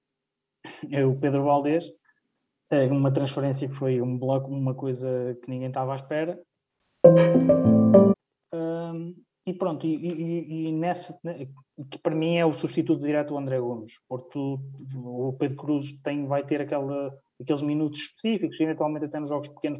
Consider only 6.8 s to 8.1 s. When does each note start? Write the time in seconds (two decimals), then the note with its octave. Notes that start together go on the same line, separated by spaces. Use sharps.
7.04 E3 C5
7.34 C4
7.49 D5
7.65 A2
7.94 G3 D5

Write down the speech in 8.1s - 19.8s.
Um, e pronto, e, e, e, nessa, né, que para mim é o substituto direto do André Gomes. Porto, o Pedro Cruz tem, vai ter aquela, aqueles minutos específicos, eventualmente até nos jogos pequenos